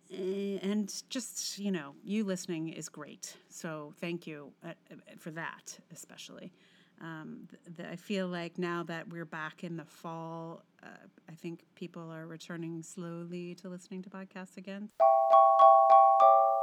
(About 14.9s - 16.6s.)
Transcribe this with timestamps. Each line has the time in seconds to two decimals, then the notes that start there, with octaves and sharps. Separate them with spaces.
15.00 E5 G5 C#6
15.30 E5 G5 C#6
15.59 E5 G5 C#6
15.90 E5 G5 C#6
16.20 C#5 E5 G5 D6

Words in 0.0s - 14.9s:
and just, you know, you listening is great. So thank you uh, for that, especially. Um, I feel like now that we're back in the fall, uh, I think people are returning slowly to listening to podcasts again.